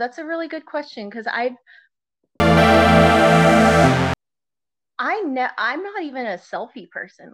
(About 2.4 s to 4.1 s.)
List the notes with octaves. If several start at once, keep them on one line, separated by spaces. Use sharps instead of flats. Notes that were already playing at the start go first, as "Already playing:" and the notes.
Already playing: E2 E3 A3 D5 F5
E5 G5
F2 C3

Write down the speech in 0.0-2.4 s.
That's a really good question because I